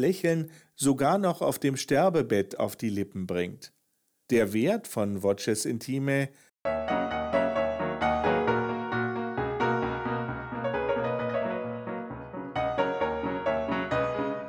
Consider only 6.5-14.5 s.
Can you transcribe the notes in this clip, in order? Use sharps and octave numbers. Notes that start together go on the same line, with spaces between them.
D#2 C#5 E5
C#3 F#3 A#3 D#5 F#5
D#2 D#5 F#5
C#3 F#3 A#3 C#5 E5
D#2 C#5 E5
D#3 F#3 A#3
D#2 D#5 F#5
D#3 F#3 A#3 G#4 B4
A#2 F#4 A#4
A#3
A#2 F#4
A#3
C#2 G#4
B2 A#3 F#4 A#4
C#2
B2 A#3
C#2
B2 A#3
C#5
C#2 G#4 B4
A#4 C#5
B2 A#3
B4 D#5
A#2 B4 D#5
D#5
C#5 E5
F#3 A#3
B4 D#5
A#2
F#3 A#3
C#2
C#3 F#3
C#2 D#5 F#5
C#3 F#3 A#4 C#5
D#2 A#4 C#5
C#3 F#3
D#2 C#5 E5
C#3 F#3
C#2 B4 D#5
C#3 G#3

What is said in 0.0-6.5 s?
Lächeln sogar noch auf dem Sterbebett auf die Lippen bringt. Der Wert von Voces Intime